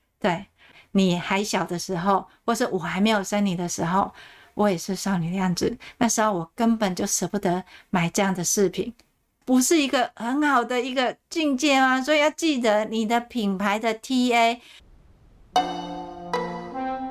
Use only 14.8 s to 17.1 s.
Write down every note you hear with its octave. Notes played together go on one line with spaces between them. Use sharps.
F3 D4 C5 F#5
A#3 B4
C4